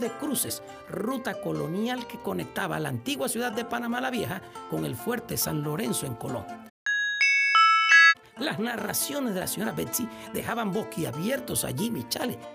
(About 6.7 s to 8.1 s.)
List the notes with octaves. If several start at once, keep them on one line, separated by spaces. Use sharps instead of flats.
G#6
C#7 E7
E6
G#6 B6 E7